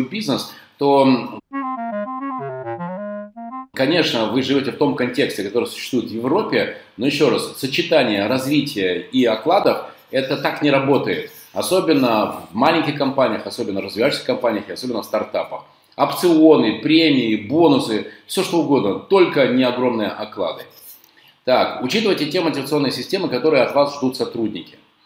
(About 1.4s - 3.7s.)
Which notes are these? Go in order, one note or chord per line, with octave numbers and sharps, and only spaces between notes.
C#4
C4
A#3
G#3
C4
C#4
C4
C#3
C3
A#2
F3
F#3
G#3
A#3
C4